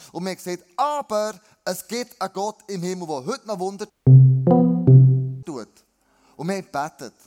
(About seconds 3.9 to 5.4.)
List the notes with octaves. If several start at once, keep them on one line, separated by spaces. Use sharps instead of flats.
C3
F3 B3
C3